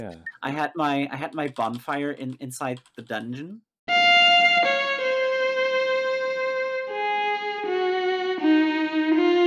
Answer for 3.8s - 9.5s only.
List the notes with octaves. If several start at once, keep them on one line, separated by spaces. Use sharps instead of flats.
F5
C#5
C5
G#4
F#4
D#4
F4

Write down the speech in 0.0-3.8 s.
Yeah. I had my I had my bonfire in inside the dungeon,